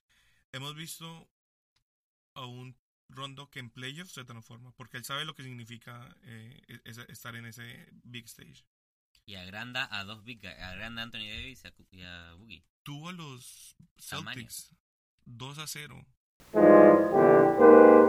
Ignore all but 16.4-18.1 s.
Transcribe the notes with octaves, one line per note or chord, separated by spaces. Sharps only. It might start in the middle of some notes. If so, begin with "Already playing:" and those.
G#2 E3 F3 G3 G#3
A#1 E2 D3 G4
G#2 A#3 G4 B4 C5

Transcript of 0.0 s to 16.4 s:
Hemos visto a un Rondo que en playoffs se transforma, porque él sabe lo que significa eh, es- estar en ese big stage. Y agranda a dos big guys, agranda a Anthony Davis y a, Boogie. Tuvo a los. Celtics 2 a 0.